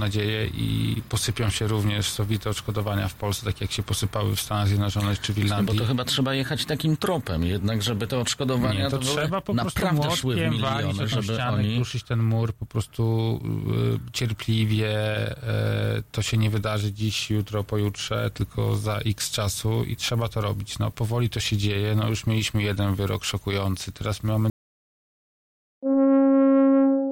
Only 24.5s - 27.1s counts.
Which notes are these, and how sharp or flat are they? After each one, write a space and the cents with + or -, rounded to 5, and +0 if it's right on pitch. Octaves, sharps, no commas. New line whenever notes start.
C#4 -35